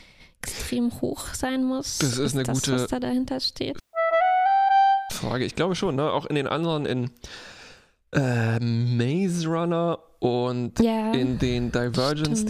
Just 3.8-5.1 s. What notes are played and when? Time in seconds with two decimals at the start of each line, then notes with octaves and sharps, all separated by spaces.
3.96 E5
4.12 E5
4.21 F#5
4.46 G5
4.70 G5